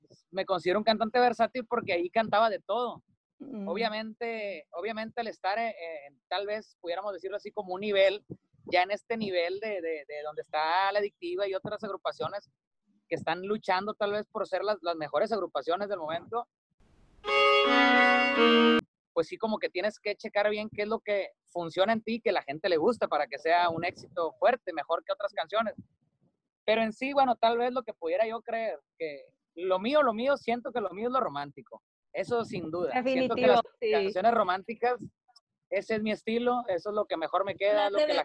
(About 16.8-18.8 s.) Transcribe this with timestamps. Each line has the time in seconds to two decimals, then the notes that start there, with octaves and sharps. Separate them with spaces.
17.25 G#4 C#5
17.67 B3 C#4
17.98 C#5
18.36 A#3 D#4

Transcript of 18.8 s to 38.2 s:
pues sí como que tienes que checar bien qué es lo que funciona en ti, que la gente le gusta para que sea un éxito fuerte, mejor que otras canciones. Pero en sí, bueno, tal vez lo que pudiera yo creer, que lo mío, lo mío, siento que lo mío es lo romántico. Eso sin duda. Siento que Definitivo, las sí. canciones románticas ese es mi estilo, eso es lo que mejor me queda, es lo que la